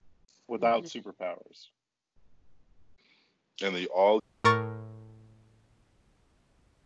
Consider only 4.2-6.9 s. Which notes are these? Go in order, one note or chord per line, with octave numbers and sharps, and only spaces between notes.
A2 A#4 C#6 A6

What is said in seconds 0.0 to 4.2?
without mm-hmm. superpowers. And they all